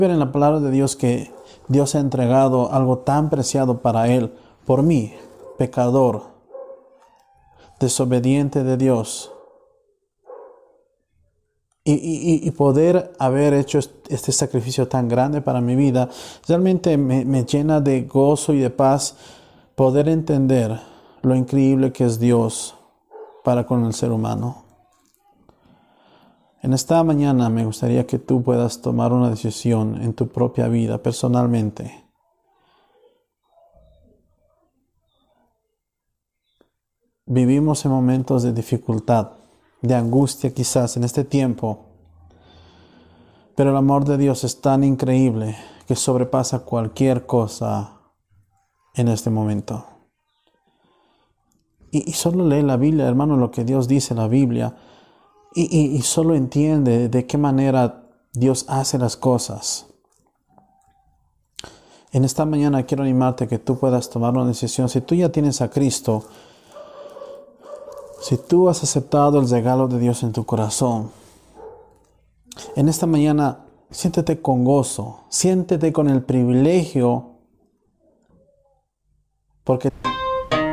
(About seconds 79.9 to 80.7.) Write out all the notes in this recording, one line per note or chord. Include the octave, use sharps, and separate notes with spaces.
C5
D#3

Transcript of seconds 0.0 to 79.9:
ver en la palabra de Dios que Dios ha entregado algo tan preciado para Él, por mí, pecador, desobediente de Dios, y, poder haber hecho este sacrificio tan grande para mi vida, realmente me, llena de gozo y de paz poder entender lo increíble que es Dios para con el ser humano. En esta mañana me gustaría que tú puedas tomar una decisión en tu propia vida, personalmente. Vivimos en momentos de dificultad de angustia quizás en este tiempo. Pero el amor de Dios es tan increíble que sobrepasa cualquier cosa en este momento. Y, solo lee la Biblia, hermano, lo que Dios dice en la Biblia. Y, y solo entiende de qué manera Dios hace las cosas. En esta mañana quiero animarte a que tú puedas tomar una decisión. Si tú ya tienes a Cristo, si tú has aceptado el regalo de Dios en tu corazón, en esta mañana siéntete con gozo, siéntete con el privilegio, porque